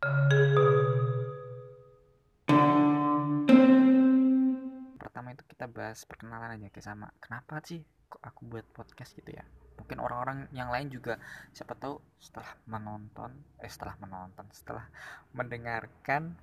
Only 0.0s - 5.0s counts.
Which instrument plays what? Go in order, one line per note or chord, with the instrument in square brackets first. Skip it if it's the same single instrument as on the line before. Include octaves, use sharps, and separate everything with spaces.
[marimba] C#3
G#4
B2
[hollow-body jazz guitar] D3
C4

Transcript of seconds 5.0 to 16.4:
pertama itu kita bahas perkenalan aja ke sama. Kenapa sih aku buat podcast gitu ya? Mungkin orang-orang yang lain juga siapa tahu setelah menonton eh setelah menonton setelah mendengarkan